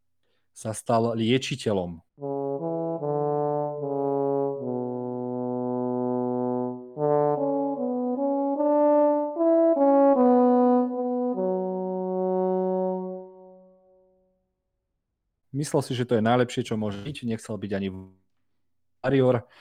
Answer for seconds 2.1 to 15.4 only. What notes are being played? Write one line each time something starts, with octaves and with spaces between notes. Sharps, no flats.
C#3
E3
D3
C#3
B2
D3
C#4
B3
C#4
D4
E4
C#4
B3
B3
F#3